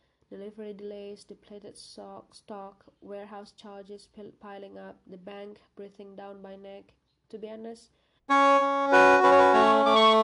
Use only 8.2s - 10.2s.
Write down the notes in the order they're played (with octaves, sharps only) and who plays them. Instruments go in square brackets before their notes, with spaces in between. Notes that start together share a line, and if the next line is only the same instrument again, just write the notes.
[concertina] C#4 C#5
C#4
F#4 B4
C#4 B4
C#5
B4
A3 C#5
A3 D6
C#6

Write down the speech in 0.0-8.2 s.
delivery delays, depleted stock, warehouse charges piling up, the bank breathing down my neck. To be honest,